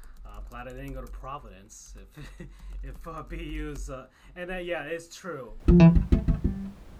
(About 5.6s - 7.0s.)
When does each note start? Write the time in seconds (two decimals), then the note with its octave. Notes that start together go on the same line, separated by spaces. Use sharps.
5.68 F3
5.80 E3
5.95 G3
6.12 A3
6.28 A3
6.44 G3